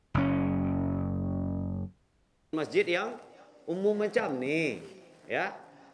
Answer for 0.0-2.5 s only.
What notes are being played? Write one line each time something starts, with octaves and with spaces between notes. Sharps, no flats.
F#1 C#4